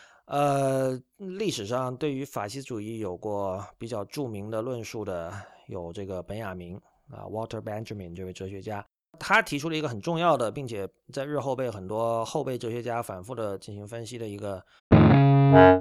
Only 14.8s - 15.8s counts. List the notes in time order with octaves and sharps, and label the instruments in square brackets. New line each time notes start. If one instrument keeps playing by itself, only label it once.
[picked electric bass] F2 A2 D#3
C#3
[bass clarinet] F#2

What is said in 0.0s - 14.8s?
呃，历史上对于法西斯主义有过比较著名的论述的有这个本雅明 啊，Walter Benjamin 这位哲学家，他提出了一个很重要的，并且在日后被很多后辈哲学家反复的进行分析的一个